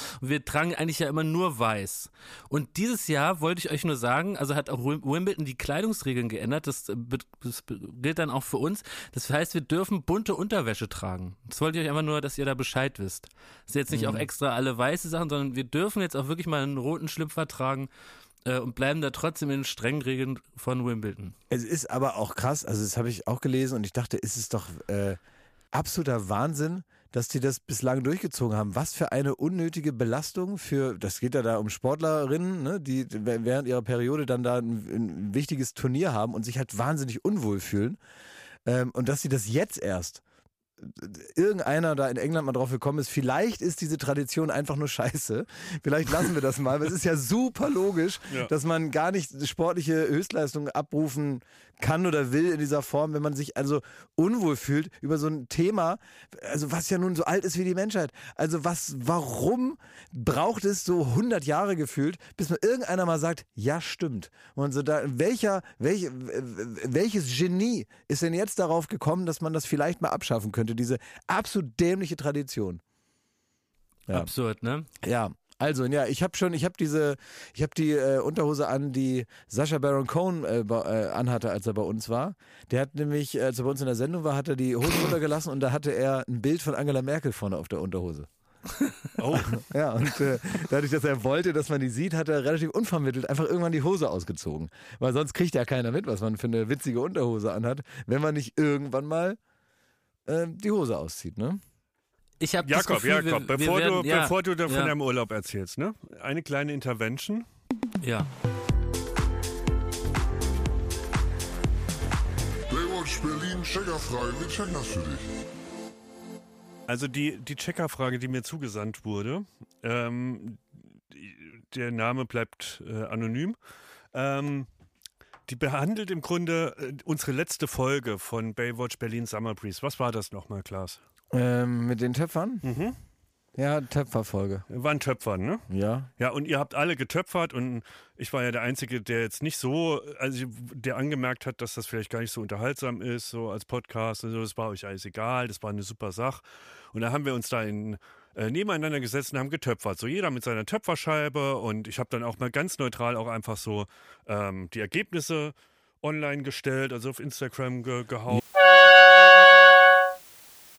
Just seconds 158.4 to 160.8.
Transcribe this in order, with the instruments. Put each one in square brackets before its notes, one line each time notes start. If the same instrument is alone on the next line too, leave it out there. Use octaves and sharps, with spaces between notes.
[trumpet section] C#5 F#5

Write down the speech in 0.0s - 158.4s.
Und wir tragen eigentlich ja immer nur weiß. Und dieses Jahr wollte ich euch nur sagen, also hat auch Wim- Wimbledon die Kleidungsregeln geändert. Das, äh, das gilt dann auch für uns. Das heißt, wir dürfen bunte Unterwäsche tragen. Das wollte ich euch einfach nur, dass ihr da Bescheid wisst. Das ist jetzt nicht auch extra alle weiße Sachen, sondern wir dürfen jetzt auch wirklich mal einen roten Schlüpfer tragen äh, und bleiben da trotzdem in den strengen Regeln von Wimbledon. Es ist aber auch krass, also das habe ich auch gelesen und ich dachte, ist es doch äh, absoluter Wahnsinn, dass die das bislang durchgezogen haben. Was für eine unnötige Belastung für, das geht ja da um Sportlerinnen, ne, die während ihrer Periode dann da ein, ein wichtiges Turnier haben und sich halt wahnsinnig unwohl fühlen. Ähm, und dass sie das jetzt erst irgendeiner da in England mal drauf gekommen ist, vielleicht ist diese Tradition einfach nur scheiße. Vielleicht lassen wir das mal, weil es ist ja super logisch, Ja. dass man gar nicht sportliche Höchstleistungen abrufen kann oder will in dieser Form, wenn man sich also unwohl fühlt über so ein Thema, also was ja nun so alt ist wie die Menschheit. Also was, warum braucht es so 100 Jahre gefühlt, bis man irgendeiner mal sagt, ja stimmt. Und so da, welcher, welche, welches Genie ist denn jetzt darauf gekommen, dass man das vielleicht mal abschaffen könnte, diese absolut dämliche Tradition? Ja. Absurd, ne? Ja, also ja, ich habe schon, ich habe diese, ich habe die äh, Unterhose an, die Sascha Baron Cohen äh, äh, anhatte, als er bei uns war. Der hat nämlich, äh, als er bei uns in der Sendung war, hat er die Hose runtergelassen und da hatte er ein Bild von Angela Merkel vorne auf der Unterhose. Oh, Ja, und äh, dadurch, dass er wollte, dass man die sieht, hat er relativ unvermittelt einfach irgendwann die Hose ausgezogen. Weil sonst kriegt ja keiner mit, was man für eine witzige Unterhose anhat, wenn man nicht irgendwann mal äh, die Hose auszieht, ne? Ich habe das Jakob, Gefühl, Jakob, wir, bevor, wir werden, du, ja, bevor du da von ja, deinem Urlaub erzählst, ne? Eine kleine Intervention. ja. Baywatch Berlin, Checkerfrage, wir checken das für dich. Also die, die Checkerfrage, die mir zugesandt wurde, ähm, die- der Name bleibt äh, anonym, ähm, die behandelt im Grunde äh, unsere letzte Folge von Baywatch Berlin Summer Breeze. Was war das nochmal, Klaas? Ähm, mit den Töpfern? Mhm. Ja, Töpferfolge. War ein Töpfern, ne? Ja. Ja, und ihr habt alle getöpfert und ich war ja der Einzige, der jetzt nicht so, also der angemerkt hat, dass das vielleicht gar nicht so unterhaltsam ist, so als Podcast und so, das war euch alles egal, das war eine super Sache. Und da haben wir uns da in, äh, nebeneinander gesetzt und haben getöpfert. So jeder mit seiner Töpferscheibe und ich habe dann auch mal ganz neutral auch einfach so ähm, die Ergebnisse online gestellt, also auf Instagram ge gehauen.